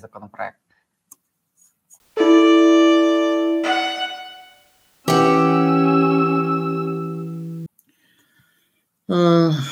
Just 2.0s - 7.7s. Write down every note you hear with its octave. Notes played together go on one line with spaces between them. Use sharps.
E4 A4 D5
F#5
E3 C#4 G4 F#5 E6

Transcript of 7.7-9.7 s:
Е,